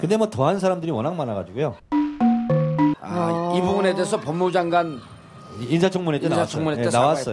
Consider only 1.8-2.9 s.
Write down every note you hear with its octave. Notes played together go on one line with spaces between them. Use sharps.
D4
A#3
D#3
D4